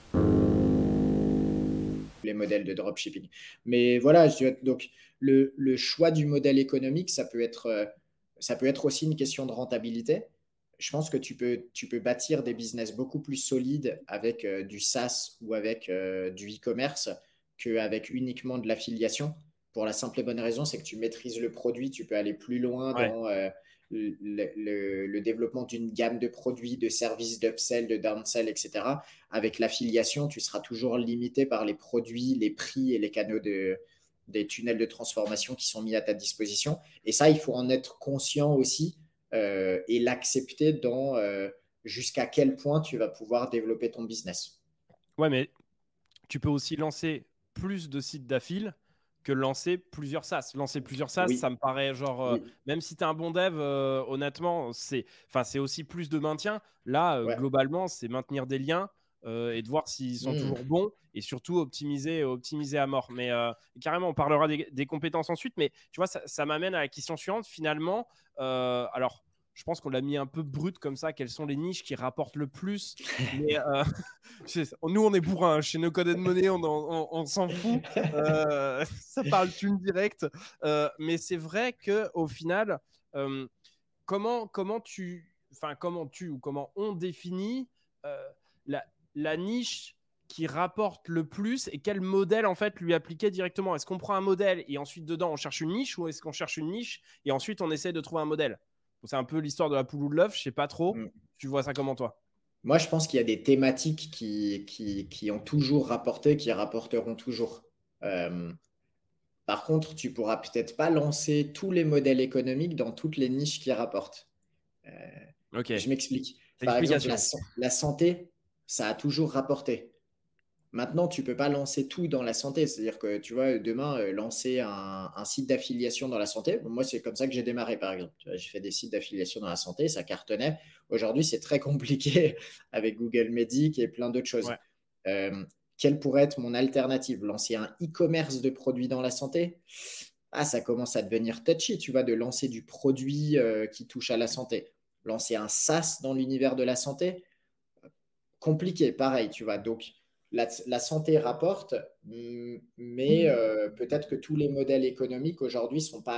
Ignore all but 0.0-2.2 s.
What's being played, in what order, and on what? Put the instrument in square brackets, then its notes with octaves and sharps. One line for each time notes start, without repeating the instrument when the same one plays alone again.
[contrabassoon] G#1 [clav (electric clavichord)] F2 G#2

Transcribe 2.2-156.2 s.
les modèles de dropshipping. Mais voilà, donc le, le, choix du modèle économique, ça peut être euh, ça peut être aussi une question de rentabilité. Je pense que tu peux tu peux bâtir des business beaucoup plus solides avec du SaaS ou avec du e-commerce qu'avec uniquement de l'affiliation. Pour la simple et bonne raison, c'est que tu maîtrises le produit, tu peux aller plus loin dans le, développement d'une gamme de produits, de services d'upsell, de downsell, etc. Avec l'affiliation, tu seras toujours limité par les produits, les prix et les canaux de, des tunnels de transformation qui sont mis à ta disposition. Et ça, il faut en être conscient aussi euh, et l'accepter dans euh, jusqu'à quel point tu vas pouvoir développer ton business. Ouais, mais tu peux aussi lancer plus de sites d'affil que lancer plusieurs SaaS. Lancer plusieurs SaaS, ça me paraît genre, euh, même si tu es un bon dev, honnêtement, c'est aussi plus de maintien. Là, globalement, c'est maintenir des liens et de voir s'ils sont mmh. toujours bons et surtout optimiser, optimiser à mort. Mais carrément, on parlera des, des, compétences ensuite. Mais tu vois, ça, ça m'amène à la question suivante. Finalement, alors, je pense qu'on l'a mis un peu brut comme ça. Quelles sont les niches qui rapportent le plus Mais, euh, Nous, on est bourrin. Hein. Chez No Code Money, on, on, s'en fout. Euh, ça parle thune direct. Euh, mais c'est vrai que au final, comment, comment tu, enfin comment tu ou comment on définit la, la niche qui rapporte le plus et quel modèle en fait lui appliquer directement Est-ce qu'on prend un modèle et ensuite dedans on cherche une niche ou est-ce qu'on cherche une niche et ensuite on essaie de trouver un modèle? C'est un peu l'histoire de la poule ou de l'œuf, je sais pas trop. Mm. Tu vois ça comment toi? Moi, je pense qu'il y a des thématiques qui, qui, ont toujours rapporté, qui rapporteront toujours. Euh, par contre, tu pourras peut-être pas lancer tous les modèles économiques dans toutes les niches qui rapportent. Euh, ok. Je m'explique. Par exemple, la, santé, ça a toujours rapporté. Maintenant, tu peux pas lancer tout dans la santé. C'est-à-dire que, tu vois, demain, euh, lancer un, site d'affiliation dans la santé. Moi, c'est comme ça que j'ai démarré, par exemple. J'ai fait des sites d'affiliation dans la santé, ça cartonnait. Aujourd'hui, c'est très compliqué avec Google Medic et plein d'autres choses. Euh, quelle pourrait être mon alternative? Lancer un e-commerce de produits dans la santé? Ah, ça commence à devenir touchy, tu vois, de lancer du produit euh, qui touche à la santé. Lancer un SaaS dans l'univers de la santé? Compliqué, pareil, tu vois. Donc, la, santé rapporte, mais euh, peut-être que tous les modèles économiques aujourd'hui ne sont pas